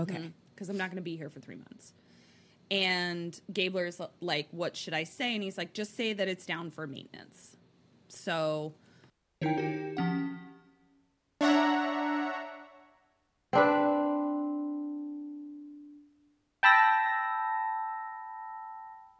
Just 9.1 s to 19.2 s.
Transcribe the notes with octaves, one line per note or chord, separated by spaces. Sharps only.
D#3 D#4 E4 A#4 C#5 G5
D#4 F#4 G4
F3 C#4 F#5
D4 C#5 E5 F#5 A#5
C4 D4 B4
G5 A5 B5 E6 A#6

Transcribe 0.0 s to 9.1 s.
Okay. because I'm not going to be here for three months. And Gabler's like, What should I say? And he's like, Just say that it's down for maintenance. So